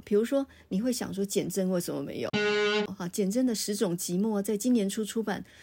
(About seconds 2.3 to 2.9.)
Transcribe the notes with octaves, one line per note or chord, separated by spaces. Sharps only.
G#3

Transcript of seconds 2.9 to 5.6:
哈，简真的《十种寂寞》在今年初出版，